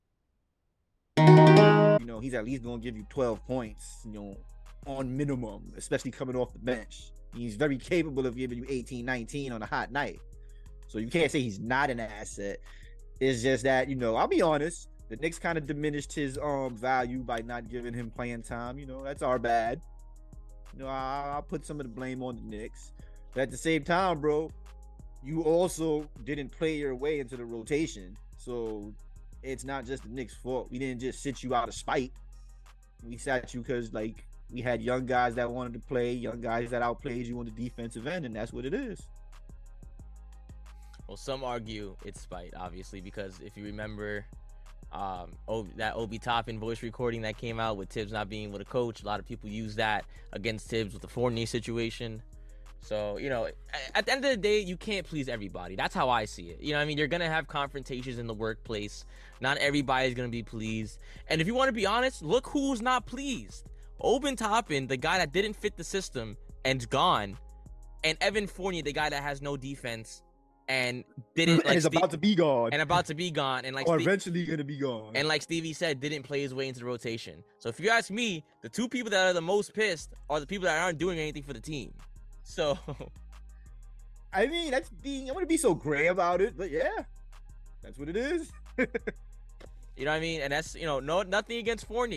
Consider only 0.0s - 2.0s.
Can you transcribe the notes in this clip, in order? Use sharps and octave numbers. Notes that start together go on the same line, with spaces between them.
D#3
F#4
D#3
G4
G#3